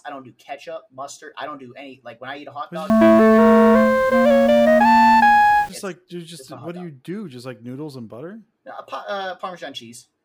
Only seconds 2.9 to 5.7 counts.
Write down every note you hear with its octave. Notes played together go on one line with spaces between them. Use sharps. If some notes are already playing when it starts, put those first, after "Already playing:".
Already playing: A3
E4
A4
A#4
C5
A#3 C5
D5
C#5
D5
D#5
G#5
A5
G#5